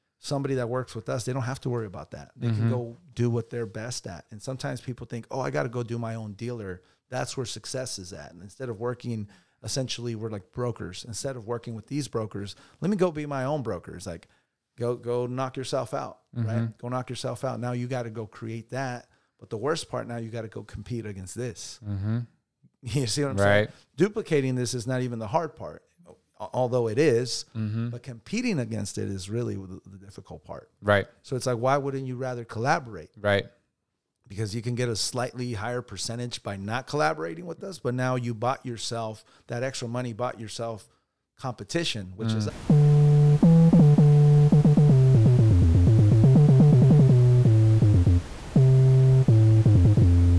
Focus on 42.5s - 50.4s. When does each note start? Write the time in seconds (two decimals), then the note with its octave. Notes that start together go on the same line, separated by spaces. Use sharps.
42.70 D3
43.43 E3
43.73 E3
43.79 D3
43.98 D3
44.52 D3
44.65 D3
44.77 D3
44.89 C3
45.14 A2
45.26 B2
45.39 A2
45.51 F2
45.62 E2
45.75 F2
45.87 A2
45.99 G#2
46.11 A2
46.24 C3
46.35 D3
46.48 C3
46.60 D3
46.73 B2
46.82 C3
46.90 D3
46.99 C3
47.09 B2
47.45 A2
47.82 G#2
47.94 F2
48.06 F2
48.56 C3
49.28 A2
49.66 G#2
49.75 F2
49.85 G#2
49.97 G#2
50.02 F2